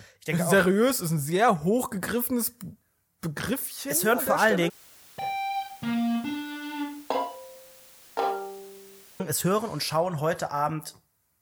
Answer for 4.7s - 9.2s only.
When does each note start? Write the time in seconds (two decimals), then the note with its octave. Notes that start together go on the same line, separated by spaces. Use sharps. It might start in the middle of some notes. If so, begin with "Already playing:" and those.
5.19 G5
5.83 A#3
6.24 D4
7.10 C5 F5 B5
8.17 G3 A#4